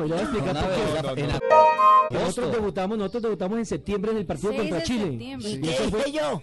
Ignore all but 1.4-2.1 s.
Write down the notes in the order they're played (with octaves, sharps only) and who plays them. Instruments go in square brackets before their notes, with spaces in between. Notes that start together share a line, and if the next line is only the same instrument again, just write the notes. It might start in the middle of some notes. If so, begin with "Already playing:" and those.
Already playing: [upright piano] A#4 C5
[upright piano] D#5 [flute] A#5
[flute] C6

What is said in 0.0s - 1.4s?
Y le voy a explicar No, por qué. no, no, no, En no.